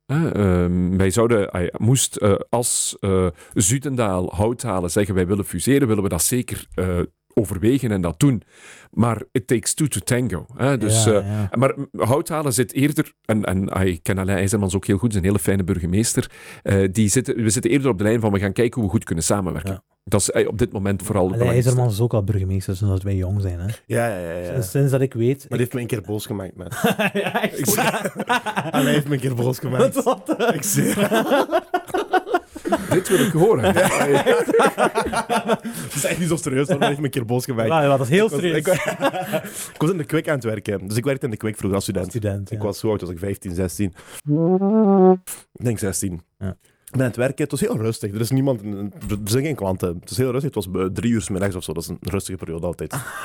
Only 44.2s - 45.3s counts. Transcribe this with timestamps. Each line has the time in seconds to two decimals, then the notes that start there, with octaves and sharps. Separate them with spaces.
44.26 D3
44.36 E3
44.48 F#3
44.59 G3
44.70 A3
44.84 G3
44.98 F#3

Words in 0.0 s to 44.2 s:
Ehm, wij zouden, moest als Zutendaal houthalen zeggen wij willen fuseren, willen we dat zeker overwegen en dat doen. Maar it takes two to tango. Hè. Dus, ja, eh, maar houthalen zit eerder, en, en ik ken Alain IJzermans ook heel goed, is een hele fijne burgemeester. eh, die zitten, we zitten eerder op de lijn van we gaan kijken hoe we goed kunnen samenwerken. Ja. Dat is eh, op dit moment vooral het. IJzermans is ook al burgemeester sinds wij jong zijn. Hè? Ja, ja, ja. ja. Sinds, sinds dat ik weet... Maar die heeft me een keer boos gemaakt, man. ja, Ik Hij heeft me een keer boos gemaakt. Wat? Ik zie Dit wil ik horen. Het is echt niet zo serieus, maar hij heeft me een keer boos gemaakt. Ja, dat is heel Ik was- serieus. Ik, ik was in de Kwik aan het werken. Dus ik werkte in de Kwik vroeger als student. Student, ja. Ik was zo oud, was ik 15, 16.